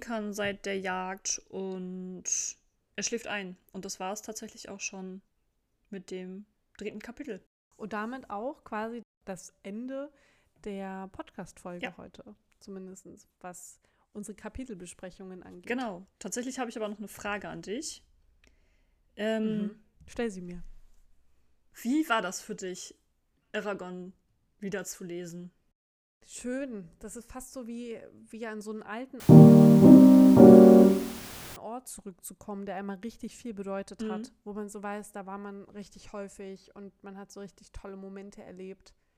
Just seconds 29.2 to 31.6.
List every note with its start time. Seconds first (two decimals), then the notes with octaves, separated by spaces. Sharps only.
29.29 D#3 G3 A#3
29.82 G3 C4 D#4 G4
30.36 G3 A#3 C#4 F#4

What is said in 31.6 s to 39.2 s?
Ort zurückzukommen, der einmal richtig viel bedeutet mhm. hat, wo man so weiß, da war man richtig häufig und man hat so richtig tolle Momente erlebt.